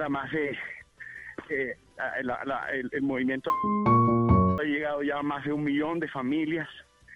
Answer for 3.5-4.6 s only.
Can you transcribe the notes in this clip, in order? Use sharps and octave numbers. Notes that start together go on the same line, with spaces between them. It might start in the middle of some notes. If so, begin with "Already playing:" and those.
Already playing: C6
G#3
A#2 C#6
A#2
F#2 C#6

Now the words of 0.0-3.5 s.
a más de, eh, la- la- el, el movimiento